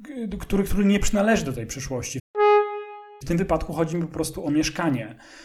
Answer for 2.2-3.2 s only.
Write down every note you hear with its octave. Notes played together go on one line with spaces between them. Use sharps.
G#4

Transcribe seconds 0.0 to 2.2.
który, który nie przynależy do tej przyszłości.